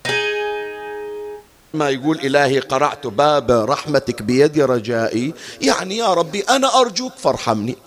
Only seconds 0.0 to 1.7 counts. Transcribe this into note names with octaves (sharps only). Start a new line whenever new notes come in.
D#4 G#4